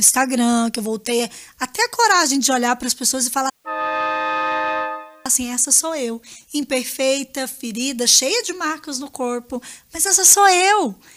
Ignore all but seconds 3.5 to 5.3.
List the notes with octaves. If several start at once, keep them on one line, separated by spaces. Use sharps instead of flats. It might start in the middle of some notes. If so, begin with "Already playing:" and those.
D#4 C5 D#5 A5 D#6